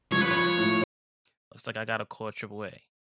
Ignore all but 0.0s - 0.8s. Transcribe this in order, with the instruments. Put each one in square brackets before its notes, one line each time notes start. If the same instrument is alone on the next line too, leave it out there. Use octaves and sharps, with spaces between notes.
[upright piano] F3 [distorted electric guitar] C#5
[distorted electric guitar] B4
C#5
[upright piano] A2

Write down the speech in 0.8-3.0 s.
looks like I got to call AAA.